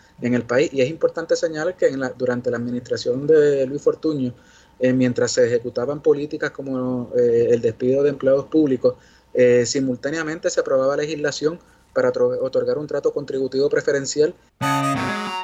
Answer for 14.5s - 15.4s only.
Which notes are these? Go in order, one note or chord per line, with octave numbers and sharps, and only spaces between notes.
C#3 D#5 F#5 A5
D#5
G#2 C3 F#3
G#3
A#5